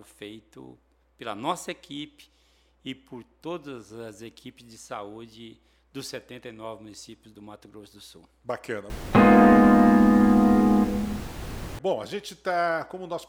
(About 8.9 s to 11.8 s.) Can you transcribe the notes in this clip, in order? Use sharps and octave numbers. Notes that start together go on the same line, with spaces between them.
F#3 G#3 A#3 B3 D#4 F4